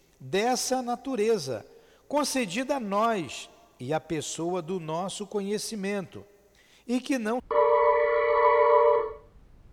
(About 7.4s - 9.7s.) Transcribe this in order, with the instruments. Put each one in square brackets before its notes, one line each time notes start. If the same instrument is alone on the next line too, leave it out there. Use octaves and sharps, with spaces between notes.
[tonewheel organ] A4 A#4 D5 B5 C#6